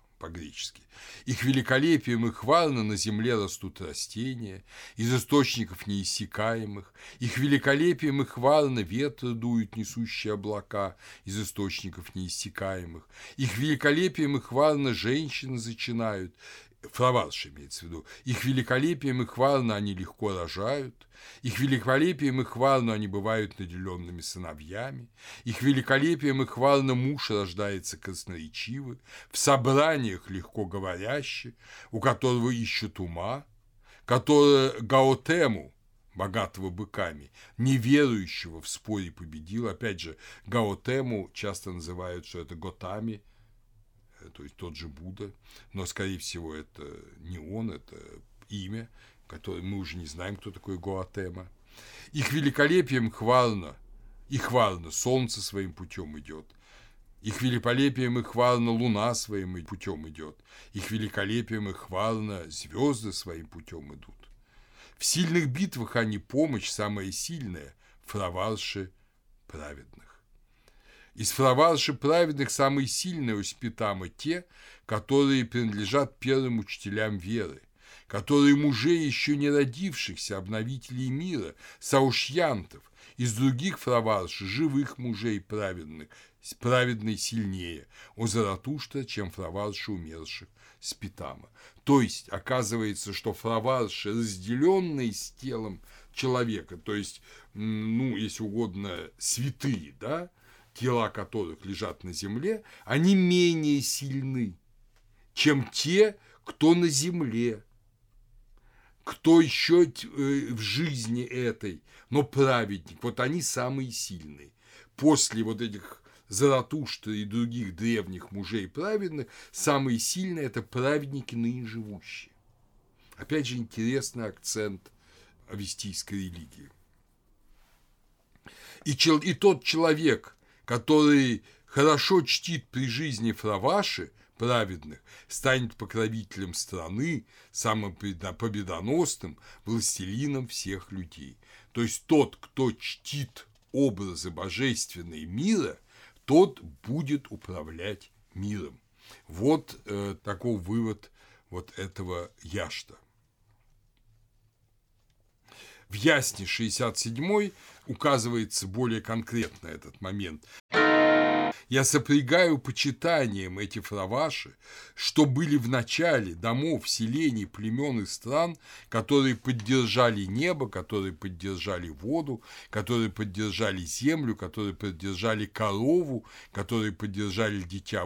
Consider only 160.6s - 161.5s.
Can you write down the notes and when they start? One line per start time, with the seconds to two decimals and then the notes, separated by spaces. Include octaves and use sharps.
160.74 A3 B3 D#4 F4 A#4 D#5